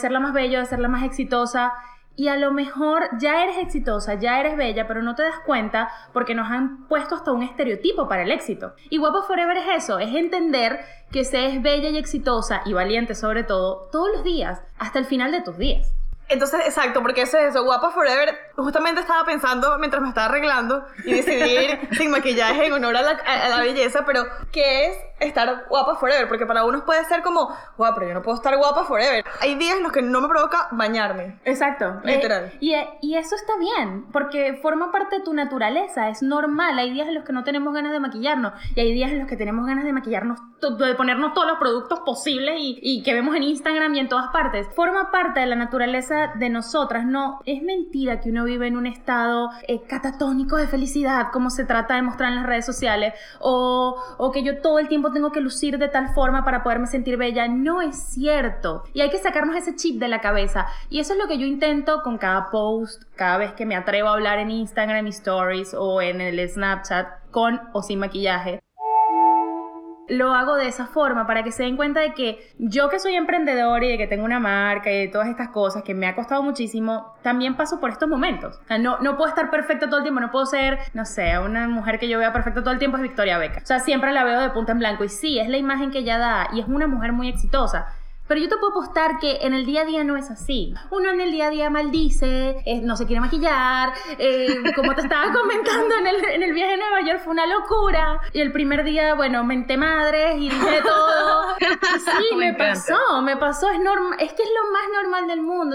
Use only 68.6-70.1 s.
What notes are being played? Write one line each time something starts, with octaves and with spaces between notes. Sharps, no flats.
A4 F#5 A5
E4 F#5 A5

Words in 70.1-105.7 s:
Lo hago de esa forma para que se den cuenta de que yo que soy emprendedora y de que tengo una marca y de todas estas cosas que me ha costado muchísimo, también paso por estos momentos. O sea, no, no puedo estar perfecta todo el tiempo, no puedo ser, no sé, una mujer que yo vea perfecta todo el tiempo es Victoria Becca. O sea, siempre la veo de punta en blanco y sí, es la imagen que ella da y es una mujer muy exitosa. Pero yo te puedo apostar que en el día a día no es así. Uno en el día a día maldice, eh, no se quiere maquillar, eh, como te estaba comentando en el, en el viaje a Nueva York fue una locura. Y el primer día, bueno, menté madres y dije todo. Y sí, Me me, pasó, me pasó. Es, norm es que es lo más normal del mundo.